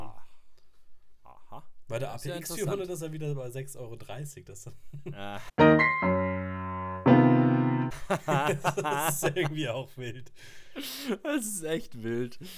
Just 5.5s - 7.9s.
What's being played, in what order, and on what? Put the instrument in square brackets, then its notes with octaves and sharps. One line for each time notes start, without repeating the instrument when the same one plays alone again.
[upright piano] D#2 D#3 A#4 D#5 A#6
C6 B6 C7
F#2
C3 D#3 B3 C4 F4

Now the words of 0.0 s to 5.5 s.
Ah. Bei der APX 400 ist er wieder bei 6,30 Euro. Das,